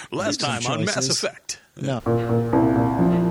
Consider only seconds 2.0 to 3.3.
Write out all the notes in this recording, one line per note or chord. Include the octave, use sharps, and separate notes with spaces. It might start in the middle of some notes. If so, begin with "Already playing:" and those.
A#2
A#2
C2
A#2
F3